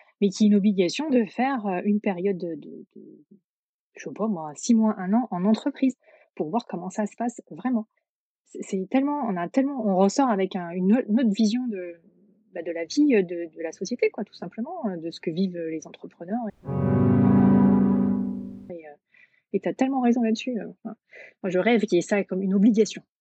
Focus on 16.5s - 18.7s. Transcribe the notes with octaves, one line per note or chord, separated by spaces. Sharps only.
F#2 A2 C#3 F#3 G3 B3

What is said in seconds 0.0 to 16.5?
mais qui est une obligation de faire une période de, de, de, je sais pas moi, six mois, un an en entreprise pour voir comment ça se passe vraiment. C'est tellement, on a tellement, on ressort avec une autre vision de, bah, de la vie de, de, la société, quoi, tout simplement, de ce que vivent les entrepreneurs.